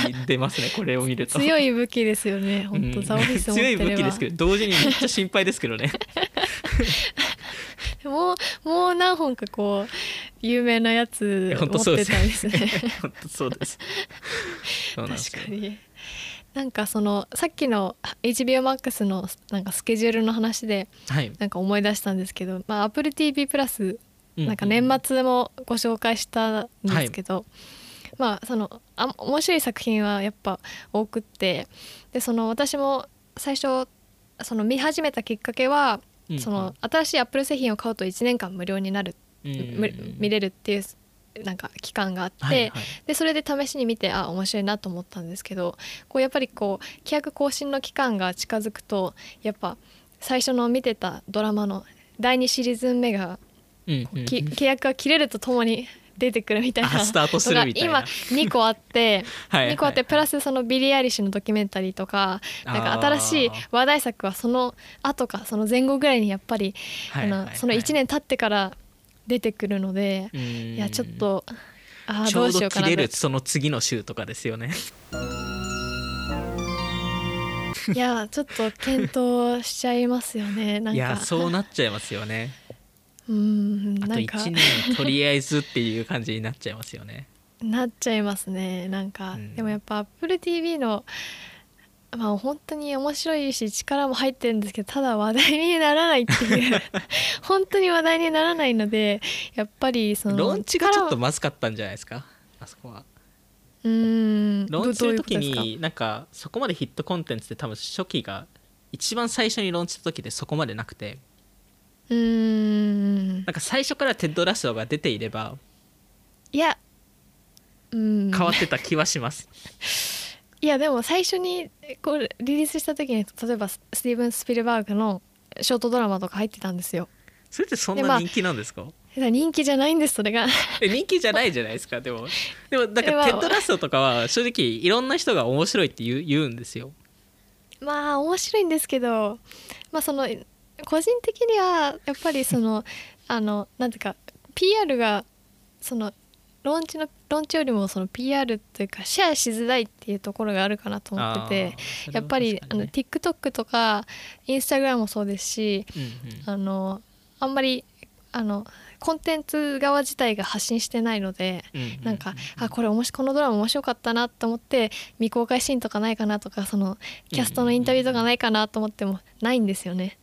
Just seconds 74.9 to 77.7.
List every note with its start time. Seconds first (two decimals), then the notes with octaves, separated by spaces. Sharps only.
75.12 C2 B2 F6
75.22 E6
75.31 F6
75.64 F6
75.70 E6
76.28 B1 A#2 F3
76.58 D6
76.68 C6
76.78 A#5